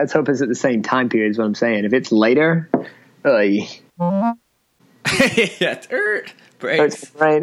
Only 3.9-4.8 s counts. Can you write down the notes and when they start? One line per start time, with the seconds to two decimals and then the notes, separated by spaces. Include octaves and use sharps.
4.00 F3
4.11 G3
4.22 A#3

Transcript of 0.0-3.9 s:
Let's hope it's at the same time period. Is what I'm saying. If it's later, uh, yeah.